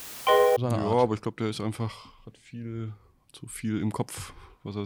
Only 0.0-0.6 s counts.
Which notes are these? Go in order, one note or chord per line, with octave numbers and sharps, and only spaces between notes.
G#4 B4 D#5 G5 C6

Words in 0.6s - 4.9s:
seine Ja, Art. aber ich glaube, der ist einfach, hat viel, zu viel im Kopf, was,